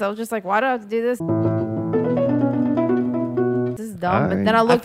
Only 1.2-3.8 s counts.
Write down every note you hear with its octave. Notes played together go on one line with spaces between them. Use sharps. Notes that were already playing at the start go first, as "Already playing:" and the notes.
Already playing: E3
A2
A2
A2
E3
B2 A4
B4
B2
C#5
B2 D4
B2 C#4
D4
B2
D4
B2 E4
B2 F#4
B2
E4
B2
B2 F#4
B2